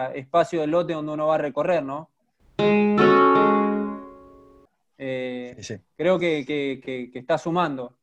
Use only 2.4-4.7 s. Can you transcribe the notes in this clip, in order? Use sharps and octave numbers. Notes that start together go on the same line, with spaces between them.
G#3
C#4 F#4 A4
G#3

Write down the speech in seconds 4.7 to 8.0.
Eh, creo que, está sumando.